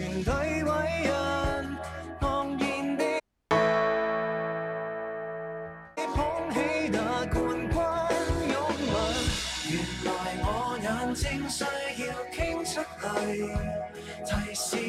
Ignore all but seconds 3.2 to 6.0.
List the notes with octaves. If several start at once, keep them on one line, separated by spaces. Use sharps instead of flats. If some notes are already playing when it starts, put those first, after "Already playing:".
A1 A4 B4 E5 C#6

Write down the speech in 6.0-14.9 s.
捧起那冠军拥吻。原来我眼睛需要倾出泪，提示